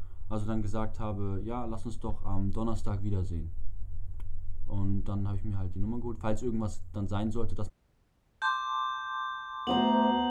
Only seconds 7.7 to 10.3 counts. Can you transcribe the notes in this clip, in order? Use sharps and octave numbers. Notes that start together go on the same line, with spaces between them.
A5 C6 D6 G6
D2 B3 C5 A#5 F#7